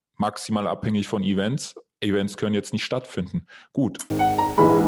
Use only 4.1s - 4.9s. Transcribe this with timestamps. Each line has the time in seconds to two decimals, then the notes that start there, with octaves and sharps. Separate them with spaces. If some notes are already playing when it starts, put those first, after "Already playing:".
Already playing: G#1 G#2 D#3
4.19 F#5
4.38 A#5
4.58 A#1 G#2 E3 G#3 B5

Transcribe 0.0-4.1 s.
Maximal abhängig von Events. Events können jetzt nicht stattfinden. Gut,